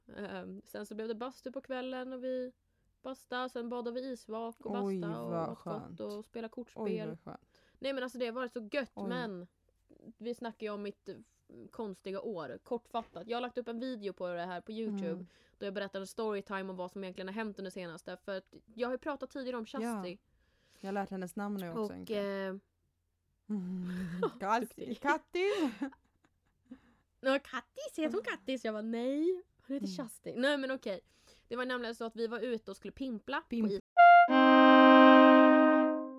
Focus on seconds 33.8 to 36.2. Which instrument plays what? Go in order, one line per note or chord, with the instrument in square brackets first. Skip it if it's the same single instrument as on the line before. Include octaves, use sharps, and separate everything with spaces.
[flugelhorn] F5
[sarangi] C4 [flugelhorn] D#4